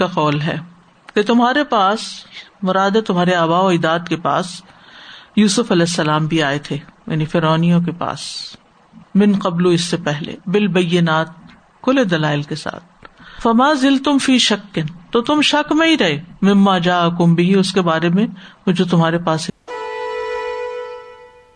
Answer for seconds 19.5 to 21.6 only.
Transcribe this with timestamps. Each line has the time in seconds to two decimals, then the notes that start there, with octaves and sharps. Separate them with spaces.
19.68 A4 B4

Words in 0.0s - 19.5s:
کا قول ہے کہ تمہارے پاس مراد تمہارے آبا و اجداد کے پاس یوسف علیہ السلام بھی آئے تھے یعنی فرونیوں کے پاس۔ من قبل اس سے پہلے بال بینات کھلے دلائل کے ساتھ۔ فما ذل تم فی شکن تو تم شک میں ہی رہے۔ مما جا کم بھی اس کے بارے میں جو تمہارے پاس